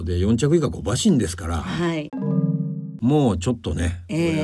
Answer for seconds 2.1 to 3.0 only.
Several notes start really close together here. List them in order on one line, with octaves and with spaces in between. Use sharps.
C4 G3 D3 F#3 E3